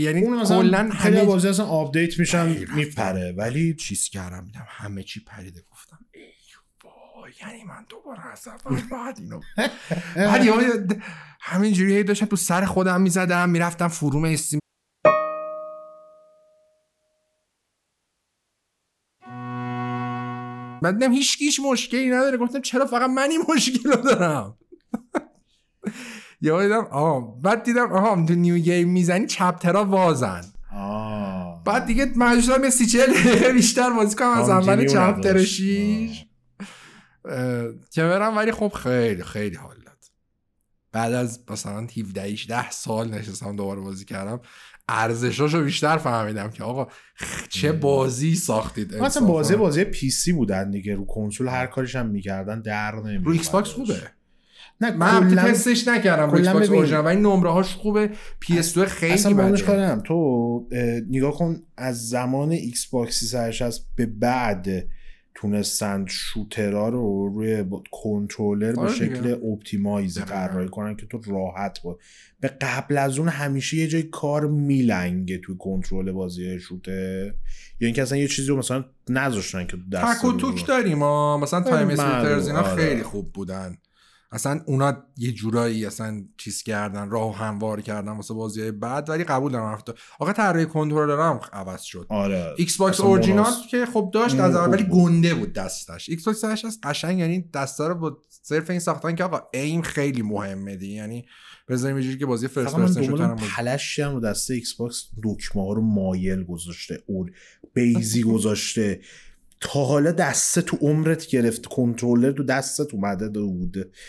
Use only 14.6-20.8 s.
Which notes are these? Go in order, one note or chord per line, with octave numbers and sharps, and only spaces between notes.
D#5 C#6
B2 F#4